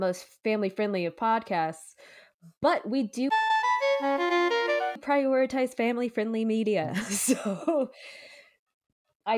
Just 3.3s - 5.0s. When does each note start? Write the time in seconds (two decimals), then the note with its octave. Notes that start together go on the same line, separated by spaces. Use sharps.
3.32 A5
3.50 A5
3.64 B5
3.81 C#5
4.02 C#4
4.18 F4
4.30 F4
4.50 A#4
4.68 D5
4.80 F#5